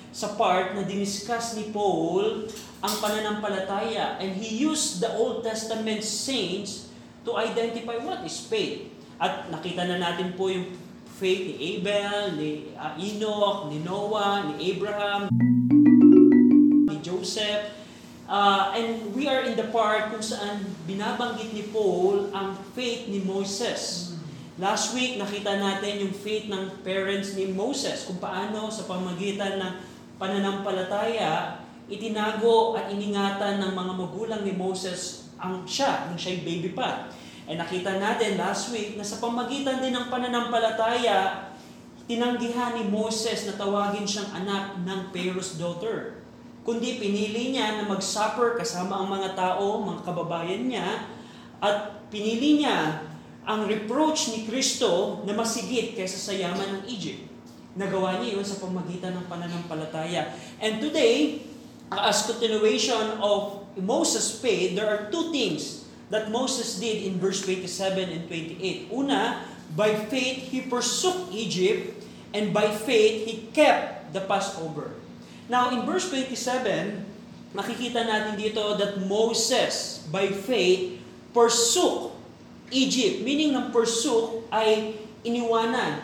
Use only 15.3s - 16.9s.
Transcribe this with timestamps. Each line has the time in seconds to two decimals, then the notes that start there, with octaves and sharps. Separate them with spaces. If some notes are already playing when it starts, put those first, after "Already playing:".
Already playing: B2 F#3 A#3
15.40 B3
15.71 D4
15.86 B3 D#4
16.01 D4 F4
16.12 F#4
16.16 D4 F4
16.32 B3
16.51 D4
16.72 D4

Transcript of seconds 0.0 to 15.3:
sa part na diniscuss ni Paul ang pananampalataya and he used the Old Testament saints to identify what is faith. At nakita na natin po yung faith ni Abel, ni uh, Enoch, ni Noah, ni Abraham,